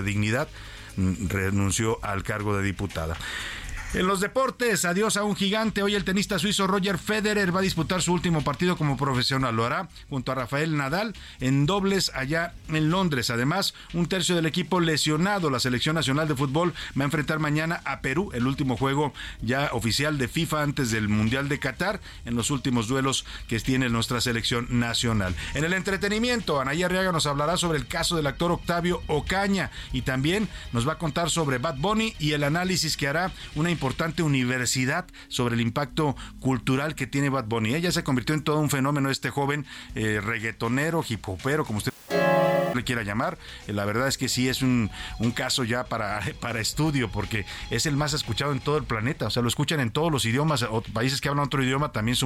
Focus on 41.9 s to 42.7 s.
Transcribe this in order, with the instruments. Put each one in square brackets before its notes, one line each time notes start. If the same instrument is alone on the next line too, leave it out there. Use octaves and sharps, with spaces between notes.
[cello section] D#2 D5 E5 [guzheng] F3 G#4 [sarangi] C#4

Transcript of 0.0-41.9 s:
dignidad, mm, renunció al cargo de diputada. En los deportes, adiós a un gigante. Hoy el tenista suizo Roger Federer va a disputar su último partido como profesional. Lo hará junto a Rafael Nadal en dobles allá en Londres. Además, un tercio del equipo lesionado. La selección nacional de fútbol va a enfrentar mañana a Perú, el último juego ya oficial de FIFA antes del Mundial de Qatar, en los últimos duelos que tiene nuestra selección nacional. En el entretenimiento, Anaya Arriaga nos hablará sobre el caso del actor Octavio Ocaña y también nos va a contar sobre Bad Bunny y el análisis que hará una importante universidad sobre el impacto cultural que tiene Bad Bunny. Ella se convirtió en todo un fenómeno este joven eh, reggaetonero, hip hopero, como usted